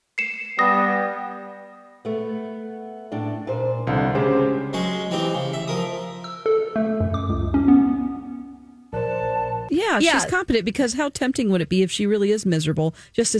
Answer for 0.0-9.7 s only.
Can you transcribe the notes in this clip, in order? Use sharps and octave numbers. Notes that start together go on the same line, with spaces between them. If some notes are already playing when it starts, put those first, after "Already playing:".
C7 C#7 E7
G3 B3 D#6 A#6
A3 B3
A2 D4
A#2 C5
C2 B2 D3 F3
C#3 G#3 G4 C5
F#3 G#3 C#4 G#4
E3 C4 D#4 G4
C#3
E5
F3 A#4 D#6
E6
A4
A3
F#2
D6
C#2
C#4
B3
A#1 A#4 C5 D5 A5 F#6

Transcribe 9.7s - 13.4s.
Yeah, Yeah. she's competent because how tempting would it be if she really is miserable just to